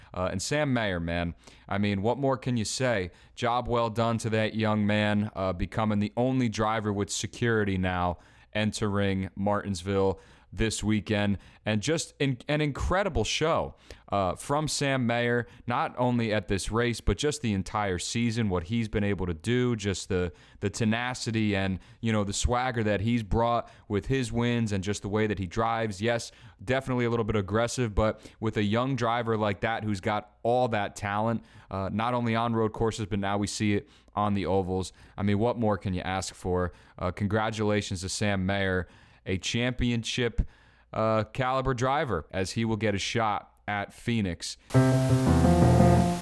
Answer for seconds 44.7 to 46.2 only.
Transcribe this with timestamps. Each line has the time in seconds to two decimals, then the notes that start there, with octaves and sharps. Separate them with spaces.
44.74 C3
44.92 C3
45.09 C3
45.26 E2
45.44 F3
45.62 E1
45.79 F3
45.97 F3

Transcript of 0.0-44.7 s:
Uh, and Sam Mayer, man, I mean, what more can you say? Job well done to that young man, uh, becoming the only driver with security now entering Martinsville this weekend, and just in, an incredible show uh, from Sam Mayer, not only at this race, but just the entire season, what he's been able to do, just the, the tenacity and, you know, the swagger that he's brought with his wins and just the way that he drives. Yes, definitely a little bit aggressive, but with a young driver like that who's got all that talent, uh, not only on road courses, but now we see it on the ovals. I mean, what more can you ask for? Uh, congratulations to Sam Mayer a championship uh, caliber driver as he will get a shot at Phoenix.